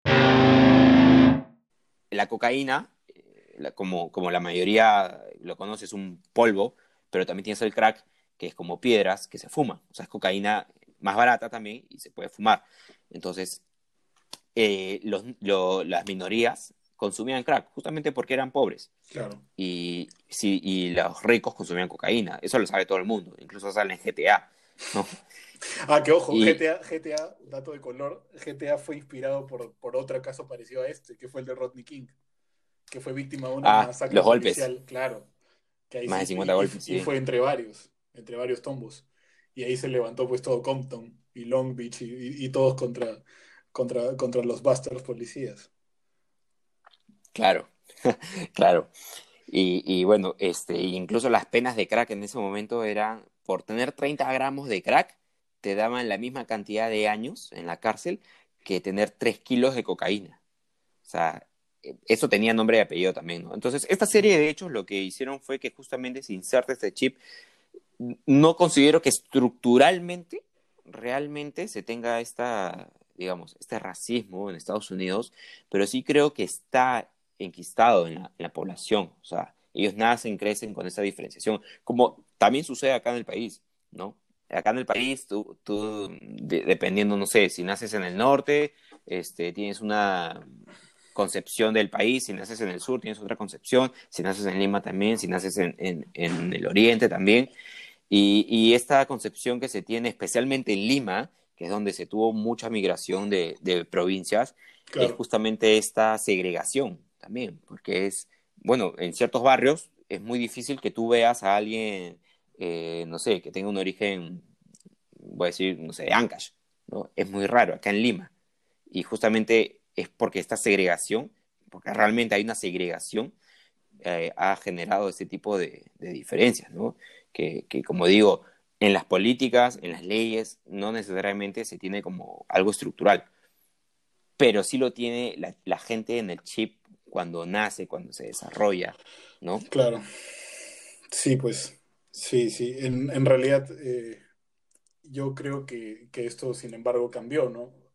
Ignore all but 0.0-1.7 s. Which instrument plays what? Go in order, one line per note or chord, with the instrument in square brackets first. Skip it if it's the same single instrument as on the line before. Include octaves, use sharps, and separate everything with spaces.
[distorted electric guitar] D#2 C3